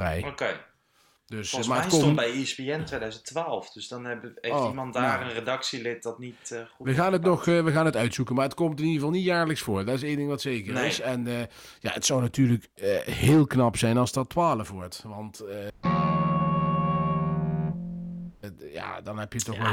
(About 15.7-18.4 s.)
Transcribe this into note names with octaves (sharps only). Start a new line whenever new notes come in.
D#2 F3 A3 C#5